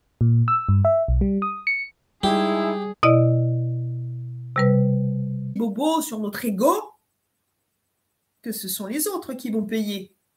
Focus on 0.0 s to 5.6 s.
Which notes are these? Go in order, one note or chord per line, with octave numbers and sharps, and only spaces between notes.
A#2
E6
G2
E5
B1
G3
D#6
C#7
G3 G#3 D#4 E4 G4 G#4
B2 E4 D5 D#5
C3 G3 B4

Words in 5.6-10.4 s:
bobos, sur notre ego, que ce sont les autres qui vont payer.